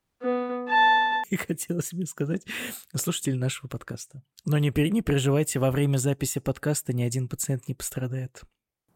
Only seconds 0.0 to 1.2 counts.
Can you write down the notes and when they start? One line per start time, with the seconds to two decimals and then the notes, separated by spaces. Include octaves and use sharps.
0.22 B3
0.68 A5